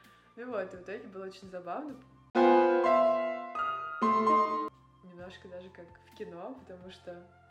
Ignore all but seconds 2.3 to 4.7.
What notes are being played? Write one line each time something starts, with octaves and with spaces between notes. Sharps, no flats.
B3 F4 B4 C5 G5 G#5
E5 F5 C6
D#6 F6
A3 C6
D#4 C6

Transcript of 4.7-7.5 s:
немножко даже как в кино, потому что